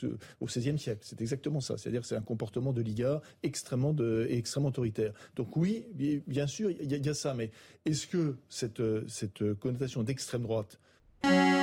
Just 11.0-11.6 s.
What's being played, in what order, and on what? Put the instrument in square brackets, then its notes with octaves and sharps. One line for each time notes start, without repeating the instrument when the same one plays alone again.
[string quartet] F#3 [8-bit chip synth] C#4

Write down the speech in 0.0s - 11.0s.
au XVIe siècle. C'est exactement ça. C'est-à-dire c'est un comportement de Liga extrêmement, de, extrêmement autoritaire. Donc oui, bien sûr, il y, y, a ça. Mais est-ce que cette, cette connotation d'extrême droite